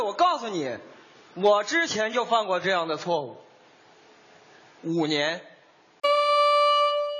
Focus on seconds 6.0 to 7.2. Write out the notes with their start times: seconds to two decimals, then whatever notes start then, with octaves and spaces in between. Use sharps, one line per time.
6.04 D5